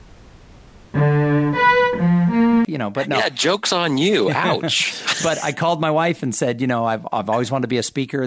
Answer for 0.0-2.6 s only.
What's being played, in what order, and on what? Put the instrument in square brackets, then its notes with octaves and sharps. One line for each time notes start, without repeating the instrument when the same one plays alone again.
[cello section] D3
B4
F3
A#3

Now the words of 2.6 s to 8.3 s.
You know, but no. Yeah, joke's on you. Ouch. but I called my wife and said, you know, I've, I've always wanted to be a speaker.